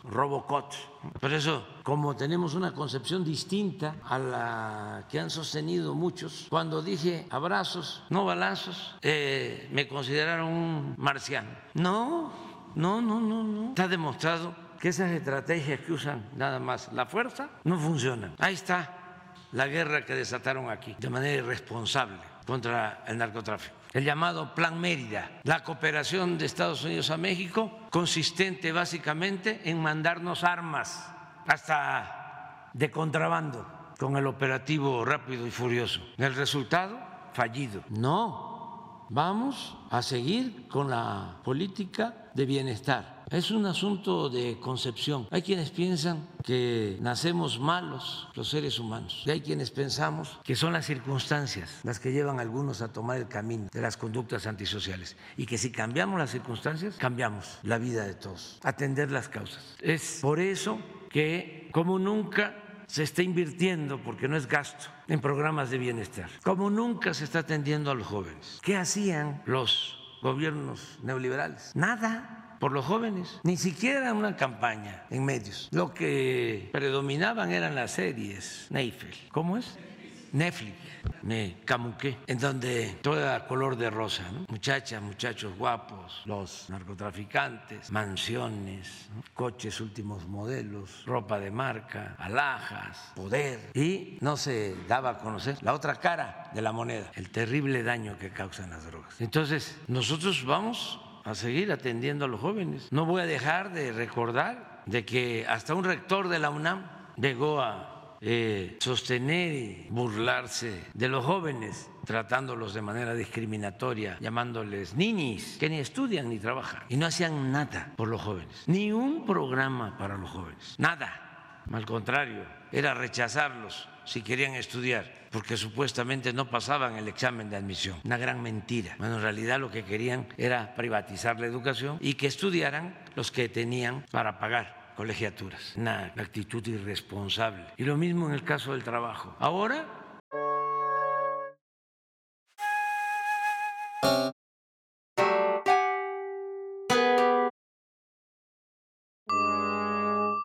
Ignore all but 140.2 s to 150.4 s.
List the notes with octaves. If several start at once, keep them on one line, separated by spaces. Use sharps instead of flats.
D3 C#5
G#5
C3 C#4
F#3 G3 A3
G4 F#5 G#5
B3 G#4 B4
G4
G2 G#3 D6